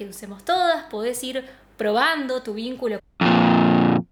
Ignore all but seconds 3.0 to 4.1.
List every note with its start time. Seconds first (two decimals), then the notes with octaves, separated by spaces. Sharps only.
3.21 F2 A#2